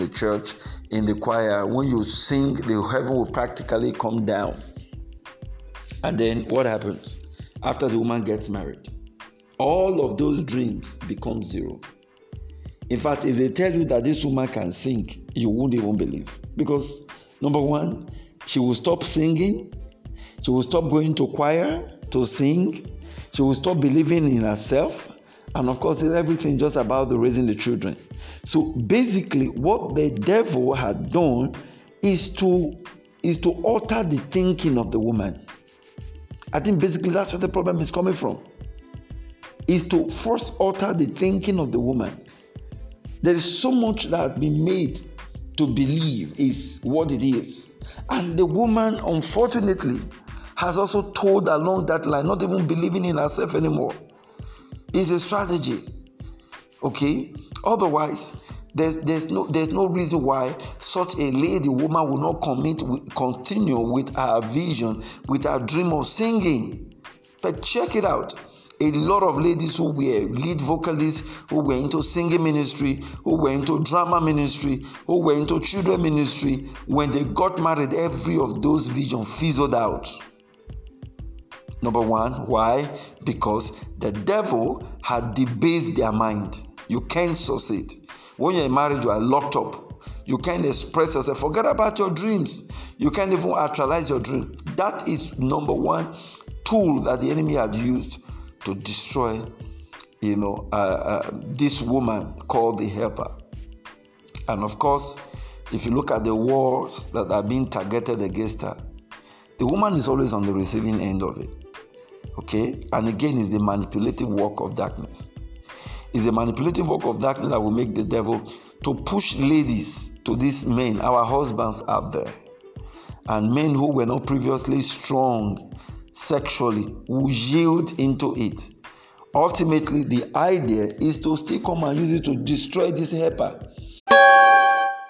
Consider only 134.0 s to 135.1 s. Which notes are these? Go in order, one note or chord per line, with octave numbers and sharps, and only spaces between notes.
C#5 G5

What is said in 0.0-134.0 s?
the church, in the choir. When you sing, the heaven will practically come down. And then what happens after the woman gets married? All of those dreams become zero. In fact, if they tell you that this woman can sing, you won't even believe. Because number one, she will stop singing, she will stop going to choir to sing, she will stop believing in herself, and of course, it's everything just about the raising the children. So basically, what the devil had done is to is to alter the thinking of the woman. I think basically that's where the problem is coming from. Is to first alter the thinking of the woman. There is so much that has been made to believe is what it is. And the woman, unfortunately, has also told along that line, not even believing in herself anymore is a strategy. Okay? Otherwise, there's, there's no there's no reason why such a lady woman will not commit continue with her vision with her dream of singing but check it out a lot of ladies who were lead vocalists who were into singing ministry who were into drama ministry who were into children ministry when they got married every of those visions fizzled out Number one, why? Because the devil had debased their mind. You can't succeed. When you're in marriage, you are locked up. You can't express yourself. Forget about your dreams. You can't even actualize your dream. That is number one tool that the enemy had used to destroy, you know, uh, uh, this woman called the helper. And of course, if you look at the wars that are being targeted against her, the woman is always on the receiving end of it. Okay? And again, it's the manipulative work of darkness. It's the manipulative work of darkness that will make the devil to push ladies to these men, our husbands out there. And men who were not previously strong sexually will yield into it ultimately the idea is to still come and use it to destroy this helper